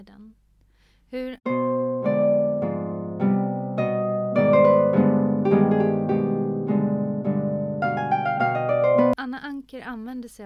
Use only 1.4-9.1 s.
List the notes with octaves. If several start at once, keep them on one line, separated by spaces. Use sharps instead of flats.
B2 B3 C5
F2 D3 G#3 B3 D5
G#2 F3 G#3
C3 G3 B3
B2 B3 D#5
G#2 D#3 B3 D5
C5
B4
G2 D3 G#3 B3
G4
G2 D#3 G#3 B3 G#4
G#4
G4
B2 G#3 B3 G4
G2 D3 G#3 B3
G2 D3 G#3
B2 B3 F5
G#5
G5
F5
B2 B3 F5
D#5
D5
C5
B3 B4